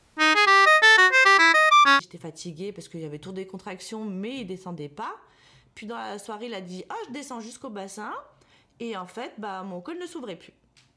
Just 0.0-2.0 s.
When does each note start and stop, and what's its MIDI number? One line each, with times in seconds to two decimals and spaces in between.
0.19 0.34 63
0.36 0.43 68
0.47 0.66 67
0.66 0.77 75
0.82 0.95 69
0.98 1.07 66
1.12 1.25 72
1.25 1.39 67
1.39 1.52 64
1.54 1.71 75
1.71 1.85 86
1.86 1.97 61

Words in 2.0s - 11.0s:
j'étais fatiguée, parce qu'il y avait toujours des contractions, mais il descendait pas. Puis dans la soirée, il a dit, ah, je descends jusqu'au bassin. Et en fait, bah, mon col ne s'ouvrait plus